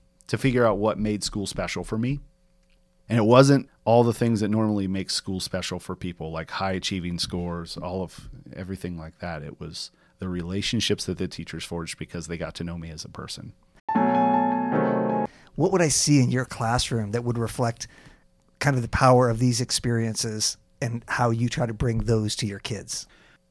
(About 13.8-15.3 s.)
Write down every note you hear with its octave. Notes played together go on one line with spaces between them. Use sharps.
A5
B2 F#3 A3 G#5
G#5
A5
G#5
C3 D#3 F#3 A3 C4
G#5